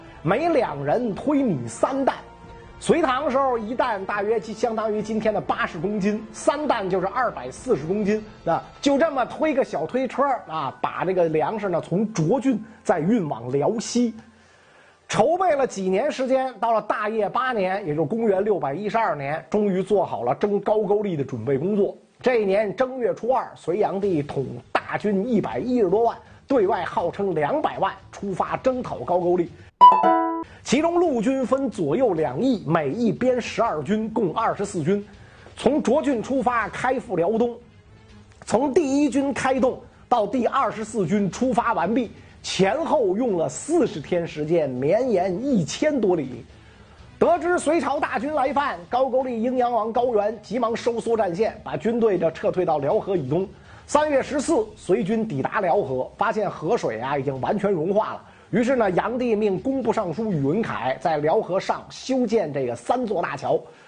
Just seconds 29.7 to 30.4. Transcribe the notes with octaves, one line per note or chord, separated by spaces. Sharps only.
B5
A5
E4 A4 F#5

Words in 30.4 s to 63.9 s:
其中陆军分左右两翼，每一编十二军，共二十四军，从涿郡出发，开赴辽东。从第一军开动到第二十四军出发完毕，前后用了四十天时间，绵延一千多里。得知隋朝大军来犯，高句丽英阳王高原急忙收缩战线，把军队呢撤退到辽河以东。三月十四，隋军抵达辽河，发现河水啊已经完全融化了。于是呢，炀帝命工部尚书宇文恺在辽河上修建这个三座大桥。